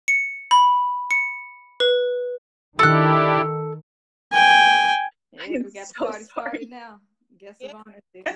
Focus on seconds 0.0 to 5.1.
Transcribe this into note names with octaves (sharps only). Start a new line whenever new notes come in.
C#7
B5
C#7
B4
D#3 D4 E4 G4 A4 F#6
G5 G#5